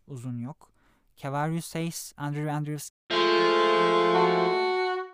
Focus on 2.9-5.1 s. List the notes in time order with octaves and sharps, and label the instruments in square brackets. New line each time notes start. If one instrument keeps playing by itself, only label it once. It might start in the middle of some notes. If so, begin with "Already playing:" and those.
[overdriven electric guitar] F3 [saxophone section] G#3 A3
[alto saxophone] F#4 [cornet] A5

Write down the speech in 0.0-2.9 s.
uzun yok. Kevarius Hayes, Andrew Andrews